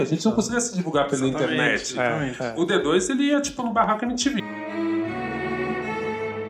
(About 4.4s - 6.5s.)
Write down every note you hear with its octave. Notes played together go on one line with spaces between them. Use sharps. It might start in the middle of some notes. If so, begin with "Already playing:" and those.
Already playing: A2 G#3 D#4
E4
D#2 C#3 E3 A3 F#4
G#2 E3 A3 A4